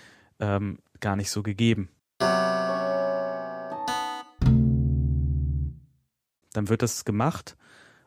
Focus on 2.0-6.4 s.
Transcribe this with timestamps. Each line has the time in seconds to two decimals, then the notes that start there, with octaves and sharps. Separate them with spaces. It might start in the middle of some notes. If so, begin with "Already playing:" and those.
2.21 C3 F#3 B3
2.68 C#4 C#5 C#6
3.71 D#4 D#5 A5
3.88 B3
4.42 D2 C3